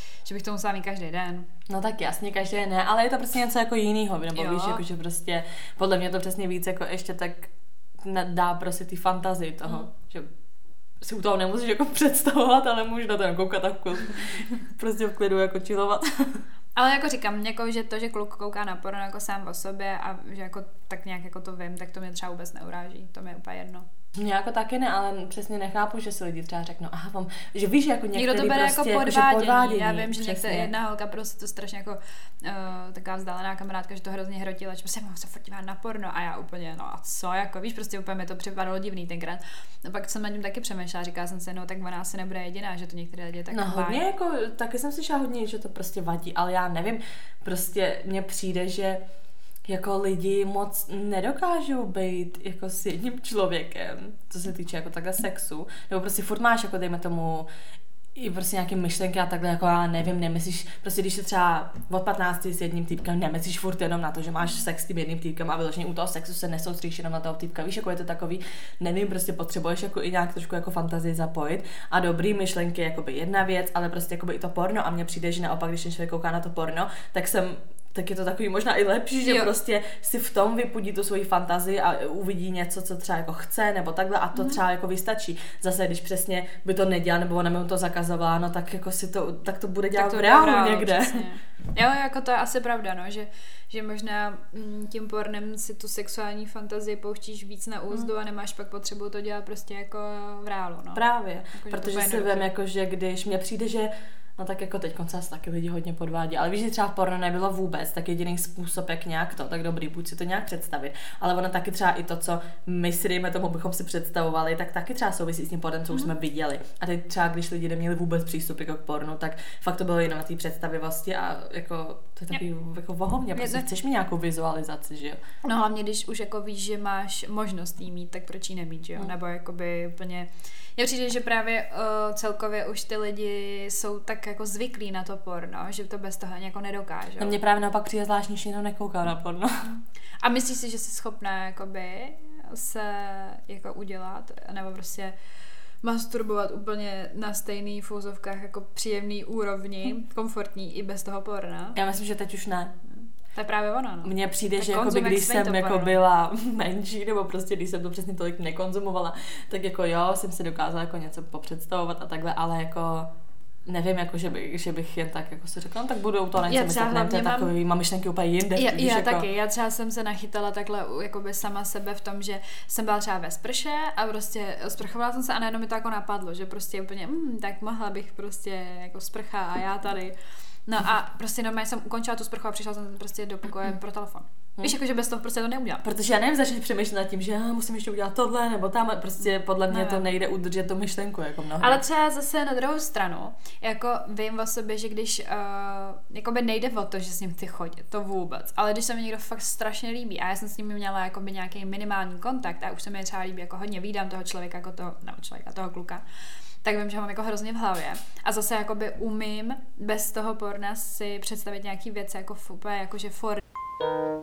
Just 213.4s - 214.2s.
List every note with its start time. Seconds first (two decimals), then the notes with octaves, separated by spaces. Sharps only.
213.55 C6
213.81 D#3 B4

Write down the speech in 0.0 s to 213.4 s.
že bych to musela mít každý den. No tak jasně, každý ne, ale je to prostě něco jako jinýho, nebo Jo. víš, jako že prostě podle mě to přesně víc jako ještě tak dá prostě ty fantazii toho, Mm. že si u toho nemusíš jako představovat, ale můžeš na to koukat a v klidu, prostě v klidu jako chillovat. Ale jako říkám, jako, že to, že kluk kouká na porno jako sám o sobě a že jako tak nějak jako to vím, tak to mě třeba vůbec neuráží. To mi je úplně jedno. Mě jako taky ne, ale přesně nechápu, že si lidi třeba řeknou, aha, vám, že víš, jako některý Někdo to bere prostě, jako že podvádění. podvádění. Já vím, že některá jedna holka prostě to strašně jako uh, taková vzdálená kamarádka, že to hrozně hrotila, že prostě mám se furt na porno a já úplně, no a co, jako víš, prostě úplně mi to připadalo divný tenkrát. No pak jsem nad tím taky přemýšlela, říkala jsem si, no tak ona asi nebude jediná, že to některé lidi tak No hodně, jako, taky jsem slyšela hodně, že to prostě vadí, ale já nevím, prostě mně přijde, že jako lidi moc nedokážou být jako s jedním člověkem, co se týče jako takhle sexu, nebo prostě furt máš jako dejme tomu i prostě nějaké myšlenky a takhle, jako já nevím, nemyslíš, prostě když se třeba od 15 s jedním týpkem, nemyslíš furt jenom na to, že máš sex s tím jedným týpkem a vyloženě u toho sexu se nesoustříš jenom na toho týpka, víš, jako je to takový, nevím, prostě potřebuješ jako i nějak trošku jako fantazii zapojit. A dobrý myšlenky je jakoby jedna věc, ale prostě jakoby i to porno a mně přijde, že naopak, když ten člověk kouká na to porno, tak jsem tak je to takový možná i lepší, že Jo. prostě si v tom vypudí tu svoji fantazii a uvidí něco, co třeba jako chce, nebo takhle a to třeba jako vystačí. Zase, když přesně by to nedělal, nebo ona mu to zakazovala, no tak jako si to, tak to bude dělat to v reálu někde. Přesně. Jo, jako to je asi pravda, no, že, že možná mm, tím pornem si tu sexuální fantazii pouštíš víc na úzdu a nemáš pak potřebu to dělat prostě jako v reálu, no. Právě, Jako, že to protože si vím, jako, že když mně přijde, že No tak jako teď se taky lidi hodně podvádí, ale víš, že třeba v porno nebylo vůbec, tak jediný způsob, jak nějak to, tak dobrý, buď si to nějak představit, ale ono taky třeba i to, co my si dejme tomu, bychom si představovali, tak taky třeba souvisí s tím pornem, co už jsme viděli. A teď třeba, když lidi neměli vůbec přístup jako k pornu, tak fakt to bylo jenom na té představivosti a jako to je takový jako vohovně, prostě ne- chceš mi nějakou vizualizaci, že jo? No hlavně, když už jako víš, že máš možnost jí mít, tak proč ji nemít, že jo? Hmm. Nebo jakoby úplně... Mně přijde, že právě uh, celkově už ty lidi jsou tak jako zvyklí na to porno, že to bez toho jako nedokážou. Na mě právě naopak přijde zvláštní, že jenom nekouká na porno. A myslíš si, že jsi schopná jakoby se jako udělat, nebo prostě masturbovat úplně na stejný v úzovkách jako příjemný úrovni, komfortní i bez toho porna? Já myslím, že teď už ne. To je právě ono, no. Mně přijde, Tak že jakoby, když jsem jako porno. byla menší, nebo prostě když jsem to přesně tolik nekonzumovala, tak jako jo, jsem si dokázala jako něco popředstavovat a takhle, ale jako nevím, jako, že, bych, že bych jen tak jako si řekla, no, tak budou to Já něco třeba myslet, ne, to je hlavně mám- takový, mám myšlenky úplně jinde. Já, víš, já jako, taky, já třeba jsem se nachytala takhle jakoby sama sebe v tom, že jsem byla třeba ve sprše a prostě sprchovala jsem se a najednou mi to jako napadlo, že prostě úplně, mm, tak mohla bych prostě jako sprcha a já tady. No a prostě normálně jsem ukončila tu sprchu a přišla jsem prostě do pokoje pro telefon. Víš, jako, že bez toho prostě to neudělám. Protože já nevím, začít přemýšlet nad tím, že ah, musím ještě udělat tohle, nebo tam, prostě podle mě Ne. to nejde udržet tu myšlenku, jako mnoho. Ale třeba zase na druhou stranu, jako vím o sobě, že když, uh, jakoby nejde o to, že s ním chci chodit, to vůbec, ale když se mi někdo fakt strašně líbí a já jsem s ním měla jakoby nějaký minimální kontakt a už se mi třeba líbí, jako hodně vídám toho člověka, jako toho, nebo člověka, toho kluka, tak vím, že mám jako hrozně v hlavě. A zase jakoby umím bez toho porna si představit nějaký věci jako úplně jakože for